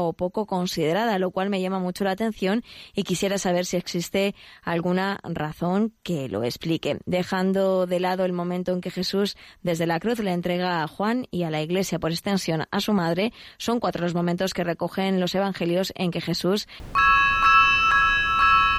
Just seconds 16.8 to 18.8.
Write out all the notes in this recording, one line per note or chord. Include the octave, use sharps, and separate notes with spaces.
C#6 E6 G#6 E7
C#6 E6 G#6 E7
C#6 E6 G#6 E7
C#6 E6 G#6 E7